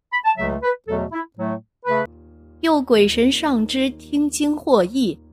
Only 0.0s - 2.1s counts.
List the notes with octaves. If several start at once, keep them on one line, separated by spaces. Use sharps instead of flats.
B5
A5
C#2 C#3 F#3 A3 E5
B4
E2 B2 F#3 A3 A4
E4
A2 F#3 A3
C#3 A3 B4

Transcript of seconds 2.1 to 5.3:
又鬼神上知听经获益，